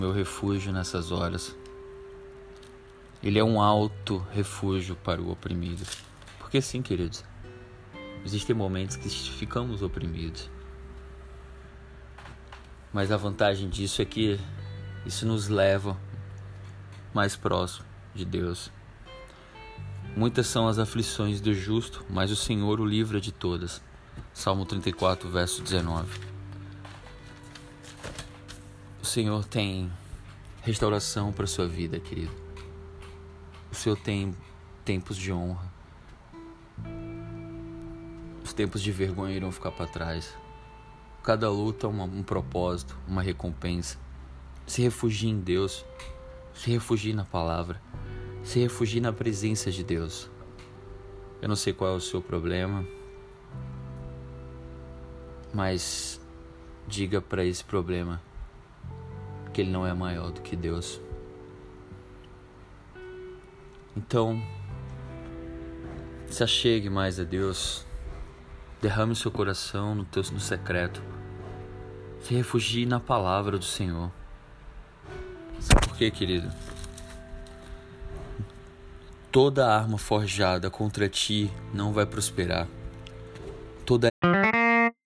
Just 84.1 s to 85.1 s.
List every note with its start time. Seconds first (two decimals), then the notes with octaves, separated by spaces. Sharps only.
84.23 F3
84.33 G3
84.43 A3
84.53 A#3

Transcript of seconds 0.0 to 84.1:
meu refúgio nessas horas. Ele é um alto refúgio para o oprimido. Porque sim, queridos, existem momentos que ficamos oprimidos. Mas a vantagem disso é que isso nos leva mais próximo de Deus. Muitas são as aflições do justo, mas o Senhor o livra de todas. Salmo 34, verso 19. O Senhor tem restauração para sua vida, querido. O Senhor tem tempos de honra. Os tempos de vergonha irão ficar para trás. Cada luta é um propósito, uma recompensa. Se refugie em Deus, se refugie na palavra, se refugie na presença de Deus. Eu não sei qual é o seu problema, mas diga para esse problema que ele não é maior do que Deus. Então, se achegue mais a Deus, Derrame seu coração no teu no secreto. Se refugie na palavra do Senhor. Sabe por quê, querido? Toda arma forjada contra ti não vai prosperar. Toda